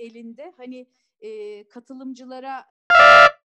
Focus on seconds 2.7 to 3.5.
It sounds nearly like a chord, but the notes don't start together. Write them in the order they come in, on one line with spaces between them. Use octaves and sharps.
F5 E5 D5